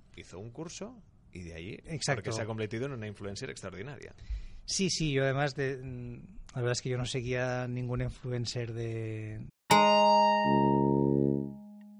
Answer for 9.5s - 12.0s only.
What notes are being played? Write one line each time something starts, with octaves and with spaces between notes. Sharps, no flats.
G#3 A#5
C#2